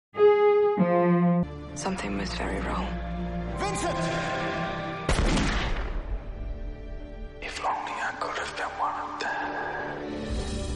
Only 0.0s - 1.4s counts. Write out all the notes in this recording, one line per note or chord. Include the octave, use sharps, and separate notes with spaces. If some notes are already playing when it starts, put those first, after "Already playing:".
G#4
F3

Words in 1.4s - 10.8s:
something was very wrong. Vincent! If only I could have been one of them.